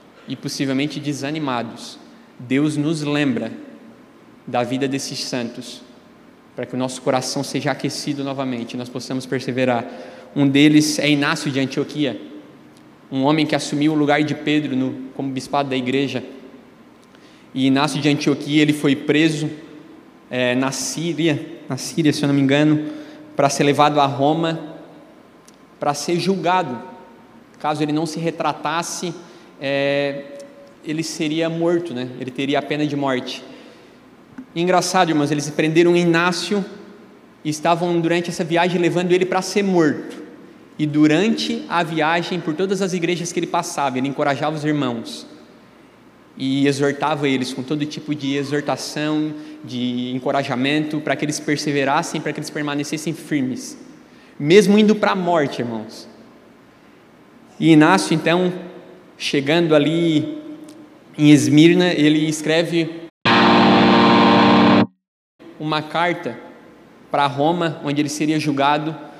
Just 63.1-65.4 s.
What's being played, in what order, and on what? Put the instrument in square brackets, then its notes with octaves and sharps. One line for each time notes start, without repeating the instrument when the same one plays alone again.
[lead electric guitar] G2 A#2